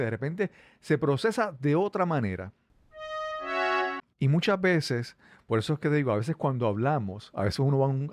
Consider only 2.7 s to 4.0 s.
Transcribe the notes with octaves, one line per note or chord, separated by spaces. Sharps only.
D#5
C#4 F#4 C#5 E5